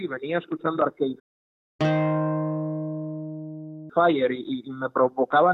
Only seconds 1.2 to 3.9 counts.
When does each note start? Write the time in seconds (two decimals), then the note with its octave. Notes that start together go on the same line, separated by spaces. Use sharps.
1.81 D#3 C5